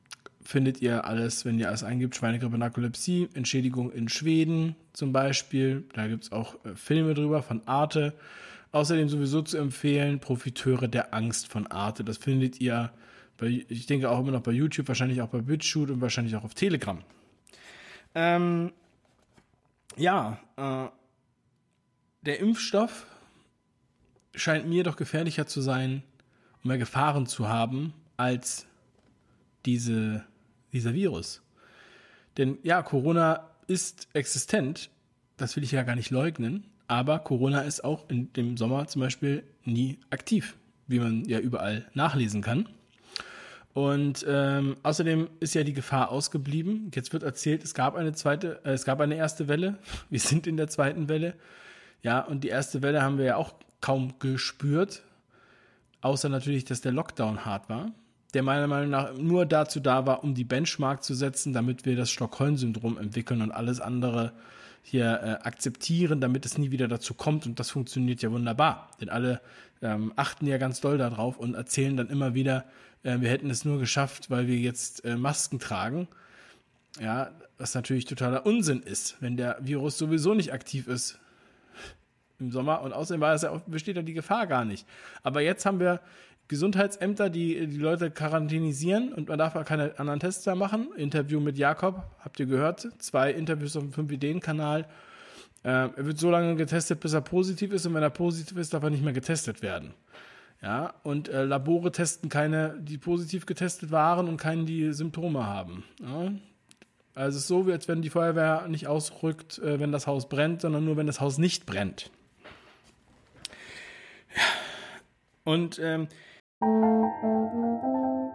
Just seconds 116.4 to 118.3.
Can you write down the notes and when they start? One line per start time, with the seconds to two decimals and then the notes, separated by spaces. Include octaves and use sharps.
116.62 A3 G5 A#5
116.82 F5 A5
117.03 G5 A#5
117.23 A3 E5
117.35 G5
117.43 F5
117.53 A#3
117.63 F5 A5
117.83 C4 E5 G5
117.94 A5
118.03 E5 G5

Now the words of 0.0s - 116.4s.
findet ihr alles, wenn ihr alles eingibt, Schweinegrippe, Narkolepsie, Entschädigung in Schweden zum Beispiel. Da gibt's auch äh, Filme drüber von Arte. Außerdem sowieso zu empfehlen, Profiteure der Angst von Arte. Das findet ihr bei, ich denke auch immer noch bei YouTube, wahrscheinlich auch bei BitChute und wahrscheinlich auch auf Telegram. Ähm, ja, äh, der Impfstoff scheint mir doch gefährlicher zu sein und mehr Gefahren zu haben als diese, dieser Virus. Denn ja, Corona ist existent, das will ich ja gar nicht leugnen, aber Corona ist auch in dem Sommer zum Beispiel nie aktiv, wie man ja überall nachlesen kann. Und ähm, außerdem ist ja die Gefahr ausgeblieben. Jetzt wird erzählt, es gab eine zweite, äh, es gab eine erste Welle. Wir sind in der zweiten Welle. Ja, und die erste Welle haben wir ja auch kaum gespürt. Außer natürlich, dass der Lockdown hart war. Der meiner Meinung nach nur dazu da war, um die Benchmark zu setzen, damit wir das Stockholm-Syndrom entwickeln und alles andere hier äh, akzeptieren, damit es nie wieder dazu kommt. Und das funktioniert ja wunderbar. Denn alle ähm, achten ja ganz doll darauf und erzählen dann immer wieder, äh, wir hätten es nur geschafft, weil wir jetzt äh, Masken tragen. Ja, was natürlich totaler Unsinn ist, wenn der Virus sowieso nicht aktiv ist im Sommer und außerdem war es ja, besteht ja die Gefahr gar nicht. Aber jetzt haben wir Gesundheitsämter, die die Leute quarantänisieren und man darf auch keine anderen Tests mehr machen. Interview mit Jakob, habt ihr gehört? Zwei Interviews auf dem 5-Ideen-Kanal. Äh, er wird so lange getestet, bis er positiv ist und wenn er positiv ist, darf er nicht mehr getestet werden. Ja, und äh, Labore testen keine, die positiv getestet waren und keinen, die Symptome haben. Ja? Also es ist so, als wenn die Feuerwehr nicht ausrückt, äh, wenn das Haus brennt, sondern nur, wenn das Haus nicht brennt. Ja. Und ähm,